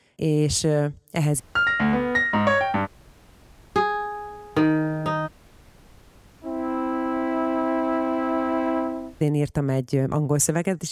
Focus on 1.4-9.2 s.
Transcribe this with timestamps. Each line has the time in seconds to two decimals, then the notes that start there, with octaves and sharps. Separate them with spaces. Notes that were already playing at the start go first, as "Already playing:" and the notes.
1.55 F6
1.67 A#6
1.80 D2
1.93 B3
2.15 A#6
2.33 G#2
2.47 C#5
2.61 G5
2.74 G2
3.76 G#4
4.56 D#3
5.06 D#4
6.43 C4 E4